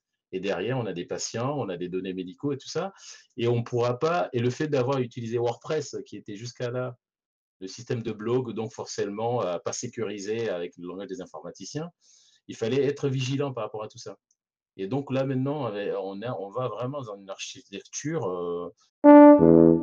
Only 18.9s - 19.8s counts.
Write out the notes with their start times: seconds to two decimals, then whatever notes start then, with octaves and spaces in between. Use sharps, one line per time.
19.05 D4
19.40 E2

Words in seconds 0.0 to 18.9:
Et derrière, on a des patients, on a des données médicaux et tout ça. Et on ne pourra pas. Et le fait d'avoir utilisé WordPress, qui était jusqu'à là le système de blog, donc forcément euh, pas sécurisé avec le langage des informaticiens, il fallait être vigilant par rapport à tout ça. Et donc là, maintenant, on, va vraiment dans une architecture euh,